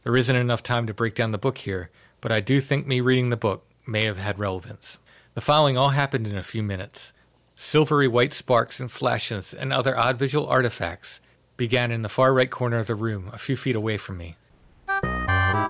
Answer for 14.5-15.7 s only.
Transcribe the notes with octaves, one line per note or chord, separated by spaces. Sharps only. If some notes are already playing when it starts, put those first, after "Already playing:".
G4 G5
B1 D#5
F#2 D5 G5 C6
G#2 E4 G4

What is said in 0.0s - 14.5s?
There isn't enough time to break down the book here, but I do think me reading the book may have had relevance. The following all happened in a few minutes. Silvery white sparks and flashes and other odd visual artifacts began in the far right corner of the room, a few feet away from me